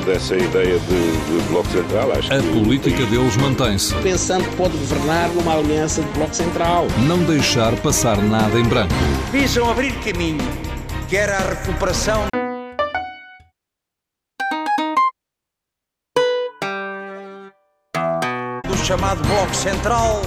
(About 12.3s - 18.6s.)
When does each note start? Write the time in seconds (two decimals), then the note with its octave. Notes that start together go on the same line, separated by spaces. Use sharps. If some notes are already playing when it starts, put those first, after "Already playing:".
12.33 B3
12.79 D5
12.95 F#5
14.40 G5
14.51 D#4
14.66 G#5
14.78 D#4
14.97 C6
16.16 B4
16.62 G3
17.94 E2
18.22 B2